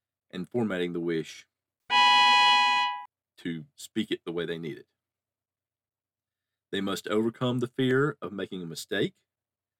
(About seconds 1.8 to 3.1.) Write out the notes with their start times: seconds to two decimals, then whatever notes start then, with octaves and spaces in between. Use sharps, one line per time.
1.91 G#5 B5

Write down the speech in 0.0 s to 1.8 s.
and formatting the wish